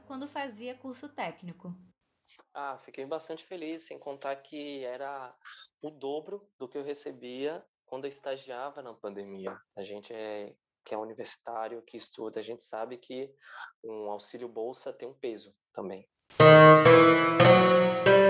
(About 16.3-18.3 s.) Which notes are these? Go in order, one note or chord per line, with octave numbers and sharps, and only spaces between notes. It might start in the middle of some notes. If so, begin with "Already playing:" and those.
D#3
E3
F3
F#3
G3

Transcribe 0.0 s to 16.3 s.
quando fazia curso técnico. Ah, fiquei bastante feliz, sem contar que era o dobro do que eu recebia quando eu estagiava na pandemia. A gente é que é universitário, que estuda, a gente sabe que um auxílio bolsa tem um peso também.